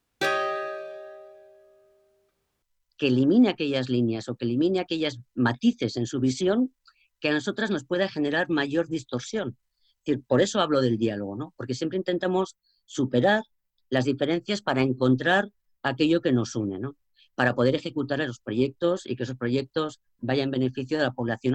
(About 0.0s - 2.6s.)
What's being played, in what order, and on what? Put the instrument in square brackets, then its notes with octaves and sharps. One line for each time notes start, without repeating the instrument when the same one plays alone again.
[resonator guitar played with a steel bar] G4 C#5 D#5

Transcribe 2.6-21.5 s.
que elimine aquellas líneas o que elimine aquellas matices en su visión que a nosotras nos pueda generar mayor distorsión. por eso hablo del diálogo, ¿no? Porque siempre intentamos superar las diferencias para encontrar aquello que nos une, ¿no? Para poder ejecutar esos proyectos y que esos proyectos vayan en beneficio de la población